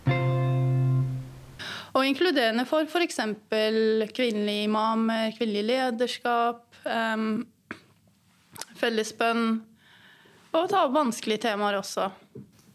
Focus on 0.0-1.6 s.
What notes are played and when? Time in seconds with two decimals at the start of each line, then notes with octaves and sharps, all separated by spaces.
0.07 C3 F4 C5